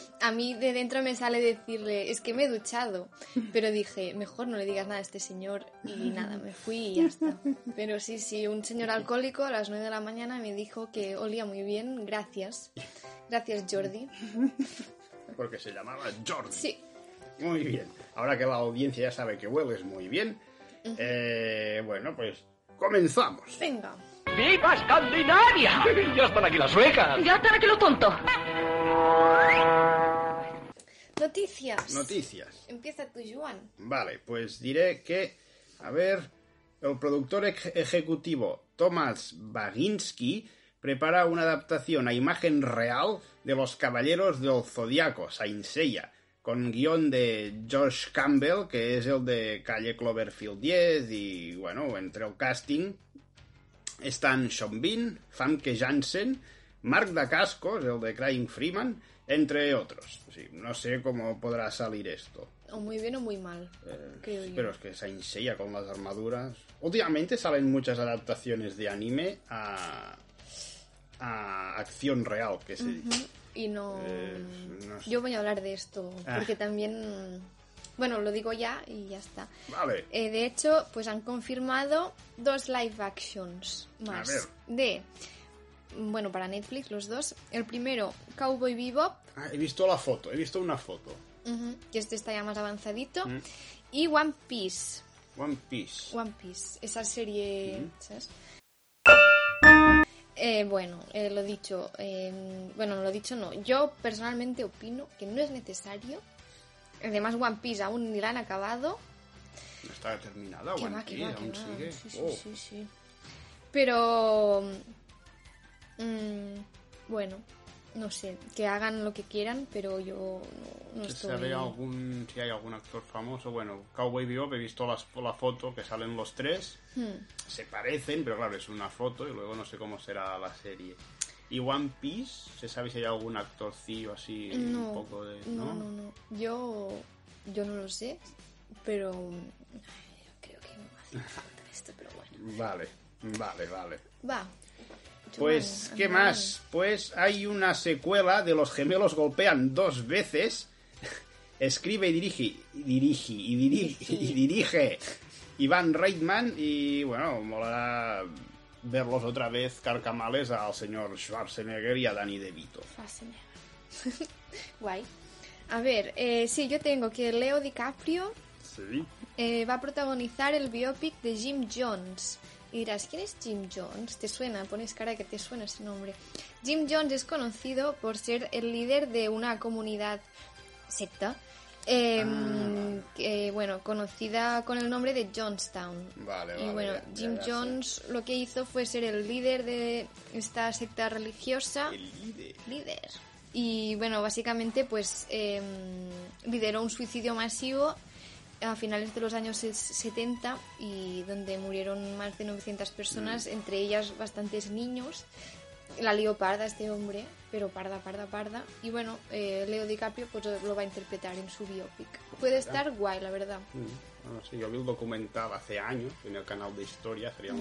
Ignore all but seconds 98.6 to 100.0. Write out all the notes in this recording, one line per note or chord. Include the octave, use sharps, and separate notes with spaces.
D5 F6 E7
D#4 A6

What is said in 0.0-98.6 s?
a mí de dentro me sale decirle, es que me he duchado. Pero dije, mejor no le digas nada a este señor y nada, me fui y ya está. Pero sí, sí, un señor alcohólico a las 9 de la mañana me dijo que olía muy bien, gracias. Gracias, Jordi. Porque se llamaba Jordi. Sí. Muy bien. Ahora que la audiencia ya sabe que hueles muy bien, eh, bueno, pues comenzamos. Venga. ¡Viva Escandinavia! Ya están aquí las suecas. Ya están aquí los tontos. Noticias. Noticias. Empieza tu Juan. Vale, pues diré que, a ver, el productor ej- ejecutivo Thomas Baginski prepara una adaptación a imagen real de Los Caballeros del Zodiaco, Saint Seiya, con guion de Josh Campbell, que es el de Calle Cloverfield 10, y bueno, entre el casting están Sean Bean, Famke Janssen, Mark Dacascos, el de Crying Freeman, entre otros. Sí, no sé cómo podrá salir esto. O muy bien o muy mal, creo yo. Pero es que Saint Seiya con las armaduras. Últimamente salen muchas adaptaciones de anime a. a acción real, que se dice. Y no... Eh, no sé. Yo voy a hablar de esto, Ah. porque también... Bueno, lo digo ya y ya está. Vale. Eh, de hecho, pues han confirmado dos live actions más. A ver. De... Bueno, para Netflix, los dos. El primero, Cowboy Bebop, Ah, he visto la foto, he visto una foto. que este está ya más avanzadito. Mm. Y One Piece. One Piece. One Piece, esa serie, ¿sabes?